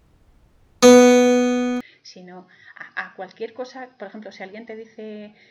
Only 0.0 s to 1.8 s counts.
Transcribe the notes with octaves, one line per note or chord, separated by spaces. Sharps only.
B3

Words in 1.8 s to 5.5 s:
sino a, cualquier cosa, por ejemplo, si alguien te dice